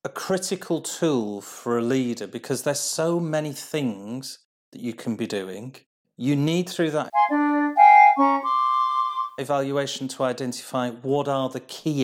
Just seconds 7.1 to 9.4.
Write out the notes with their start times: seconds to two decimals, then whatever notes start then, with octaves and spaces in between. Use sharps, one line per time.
7.14 F5 G#5 C6
7.29 D4 D5
7.77 F5 G5 G#5
8.18 C#4 A#5 C#6
8.42 C6 D6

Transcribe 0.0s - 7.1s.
a critical tool for a leader because there's so many things that you can be doing. You need through that